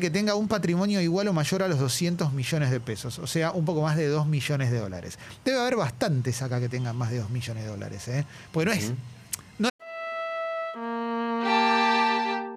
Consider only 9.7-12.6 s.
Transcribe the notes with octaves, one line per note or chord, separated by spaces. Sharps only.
E5
A#3
G4 A5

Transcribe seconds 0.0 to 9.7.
que tenga un patrimonio igual o mayor a los 200 millones de pesos, o sea, un poco más de 2 millones de dólares. Debe haber bastantes acá que tengan más de 2 millones de dólares, ¿eh? Porque no es, no